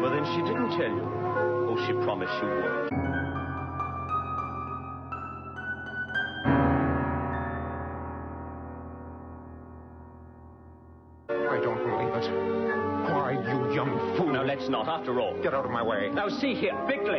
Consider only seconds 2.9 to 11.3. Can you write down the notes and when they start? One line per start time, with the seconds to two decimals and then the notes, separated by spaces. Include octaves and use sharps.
2.91 F1 F2 C#3 E3 C#7
3.04 F#6
3.13 G6
3.35 D6
3.57 D6
3.80 D6
4.09 D#6
4.38 D6
4.67 D#6
5.12 E6
5.56 F#6
5.86 F#6
6.08 F#6
6.14 G6
6.44 E1 D#2 C#3 E3
7.33 A6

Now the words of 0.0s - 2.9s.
Well, then she didn't tell you. Oh, she promised she would.